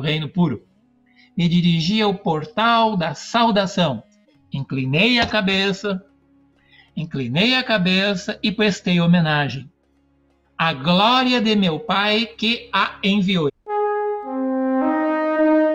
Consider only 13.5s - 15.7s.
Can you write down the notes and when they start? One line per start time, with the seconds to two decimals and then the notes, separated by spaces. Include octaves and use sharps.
13.68 G#4
14.25 C4
14.82 D#4
15.39 D#4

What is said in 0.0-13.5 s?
reino puro. Me dirigi ao portal da saudação, inclinei a cabeça, inclinei a cabeça e prestei homenagem a glória de meu pai que a enviou,